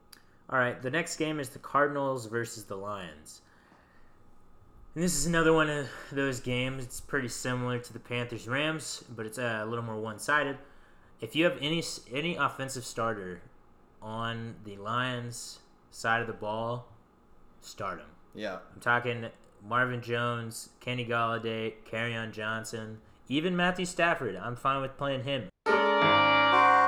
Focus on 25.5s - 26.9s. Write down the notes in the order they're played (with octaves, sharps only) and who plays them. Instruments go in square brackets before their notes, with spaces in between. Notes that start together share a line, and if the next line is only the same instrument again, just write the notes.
[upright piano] G#3 A4 [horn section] C#4 A#4 D5
[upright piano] G#1
[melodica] F#4 C5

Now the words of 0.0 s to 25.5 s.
All right, the next game is the Cardinals versus the Lions. And this is another one of those games. It's pretty similar to the Panthers Rams, but it's uh, a little more one-sided. If you have any any offensive starter on the Lions side of the ball, start him. Yeah, I'm talking Marvin Jones, Kenny Golladay, Kerryon Johnson, even Matthew Stafford. I'm fine with playing him.